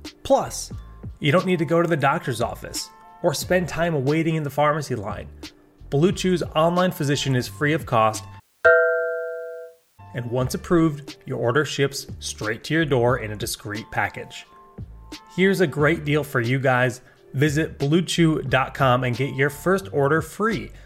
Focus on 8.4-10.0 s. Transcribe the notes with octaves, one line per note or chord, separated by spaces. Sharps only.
B4 E5 F6 G6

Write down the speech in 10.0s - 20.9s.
and once approved, your order ships straight to your door in a discreet package. Here's a great deal for you guys. Visit bluechew.com and get your first order free